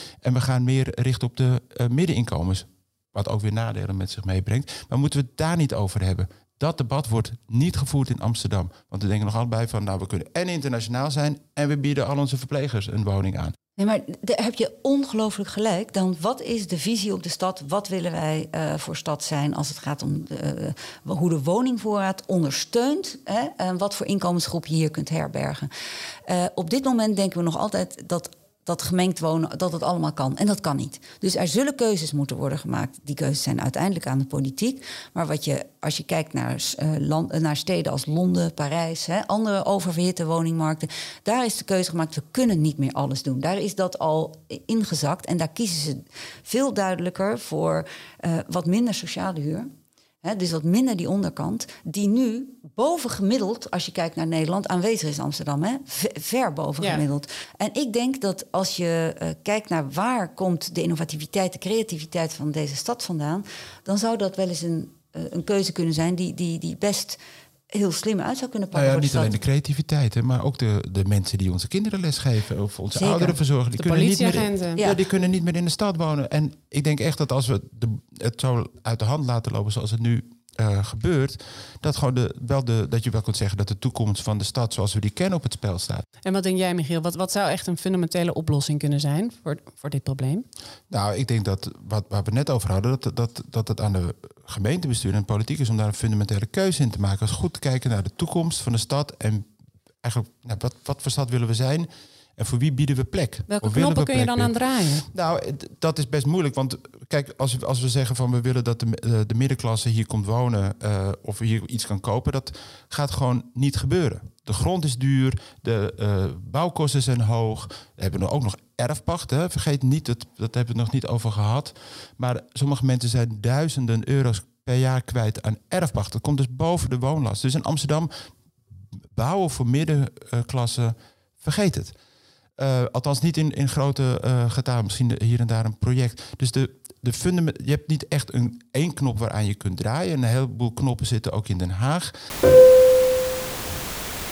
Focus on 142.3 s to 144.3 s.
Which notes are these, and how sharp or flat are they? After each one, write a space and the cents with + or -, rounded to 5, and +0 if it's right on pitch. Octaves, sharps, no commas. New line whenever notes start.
C5 -35